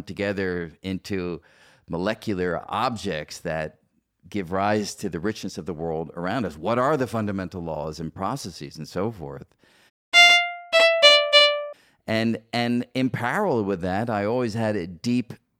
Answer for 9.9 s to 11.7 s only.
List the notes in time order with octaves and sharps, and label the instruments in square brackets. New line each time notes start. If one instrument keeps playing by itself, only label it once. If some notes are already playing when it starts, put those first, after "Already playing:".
[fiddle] F5
E5
D5
D5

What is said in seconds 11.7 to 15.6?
And and in parallel with that, I always had a deep